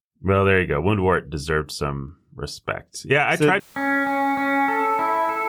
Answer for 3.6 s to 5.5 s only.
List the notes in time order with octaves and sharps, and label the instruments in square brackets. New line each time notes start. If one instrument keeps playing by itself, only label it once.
[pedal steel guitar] C#4
C#4
C#4
A4
E4
A4